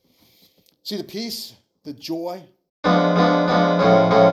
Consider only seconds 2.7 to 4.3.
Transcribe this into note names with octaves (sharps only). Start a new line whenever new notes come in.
F3 G#3 B3 D4
F3 G#3 B3 D4
F3 G#3 B3 D4
A2 F3 G#3 C#4
A2 F3 G#3 C#4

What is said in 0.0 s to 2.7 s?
See, the peace, the joy,